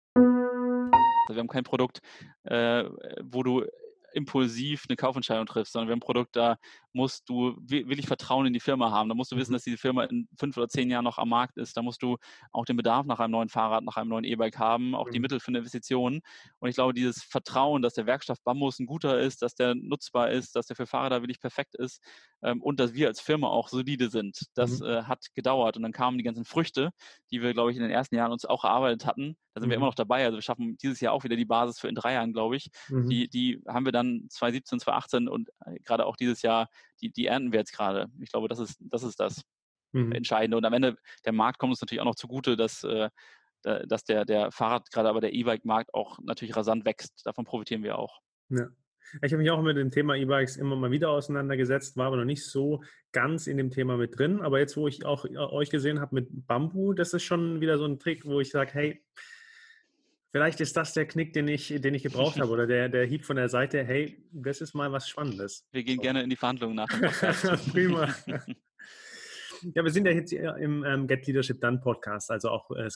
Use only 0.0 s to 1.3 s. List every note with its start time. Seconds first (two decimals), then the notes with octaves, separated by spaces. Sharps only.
0.16 B3
0.93 A#5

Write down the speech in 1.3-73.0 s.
Also wir haben kein Produkt, äh, wo du impulsiv eine Kaufentscheidung triffst, sondern haben ein Produkt, da musst du wirklich Vertrauen in die Firma haben. Da musst du wissen, mhm. dass diese Firma in fünf oder zehn Jahren noch am Markt ist. Da musst du auch den Bedarf nach einem neuen Fahrrad, nach einem neuen E-Bike haben, auch die mhm. Mittel für eine Investition. Und ich glaube, dieses Vertrauen, dass der Werkstoff Bambus ein guter ist, dass der nutzbar ist, dass der für Fahrräder wirklich perfekt ist ähm, und dass wir als Firma auch solide sind, das mhm. äh, hat gedauert. Und dann kamen die ganzen Früchte, die wir, glaube ich, in den ersten Jahren uns auch erarbeitet hatten. Da sind mhm. wir immer noch dabei. Also wir schaffen dieses Jahr auch wieder die Basis für in drei Jahren, glaube ich. Mhm. Die, die haben wir dann 2017, 2018 und äh, gerade auch dieses Jahr die, die ernten wir jetzt gerade. Ich glaube, das ist, das ist das mhm. Entscheidende. Und am Ende, der Markt kommt uns natürlich auch noch zugute, dass, äh, dass der, der Fahrrad, gerade aber der E-Bike-Markt auch natürlich rasant wächst. Davon profitieren wir auch. Ja. Ich habe mich auch mit dem Thema E-Bikes immer mal wieder auseinandergesetzt, war aber noch nicht so ganz in dem Thema mit drin. Aber jetzt, wo ich auch euch gesehen habe mit Bambu, das ist schon wieder so ein Trick, wo ich sage, hey, Vielleicht ist das der Knick, den ich, den ich gebraucht habe, oder der, der Hieb von der Seite, hey, das ist mal was Spannendes. Wir gehen gerne in die Verhandlungen nach. Prima. ja, wir sind ja jetzt im ähm, Get Leadership Done Podcast, also auch, äh, es